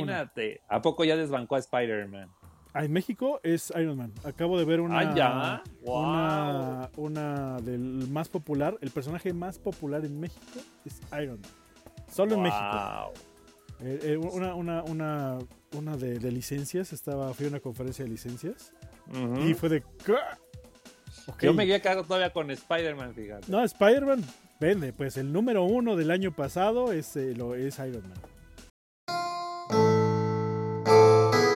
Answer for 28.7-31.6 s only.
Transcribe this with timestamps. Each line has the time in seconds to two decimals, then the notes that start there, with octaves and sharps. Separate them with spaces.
29.08 F4
29.70 A1 A3
30.86 A2 F3 A4 D6
31.32 B3 E4 G#4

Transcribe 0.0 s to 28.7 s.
Imagínate, ¿a poco ya desbancó a Spider-Man? Ah, en México es Iron Man. Acabo de ver una. Ah, ya. Wow. Una, una del más popular. El personaje más popular en México es Iron Man. Solo en México. Wow. Eh, eh, una, una, una, una de, de licencias. Estaba, fui a una conferencia de licencias. Y fue de. ¿qué? Ok. Yo me había quedado todavía con Spider-Man, fíjate. No, Spider-Man vende. Pues el número uno del año pasado es, eh, lo, es Iron Man.